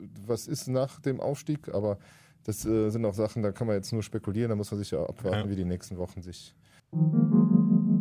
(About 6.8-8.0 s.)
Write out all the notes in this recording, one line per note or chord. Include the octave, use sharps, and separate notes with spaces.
D#3 F3
G#3 A#3
F#3 G#3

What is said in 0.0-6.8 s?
Was ist nach dem Aufstieg? Aber das äh, sind auch Sachen, da kann man jetzt nur spekulieren, da muss man sich ja abwarten, ja. wie die nächsten Wochen sich.